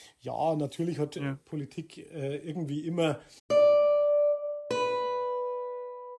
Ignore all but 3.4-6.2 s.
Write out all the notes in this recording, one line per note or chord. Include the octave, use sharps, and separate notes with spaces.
D5
B4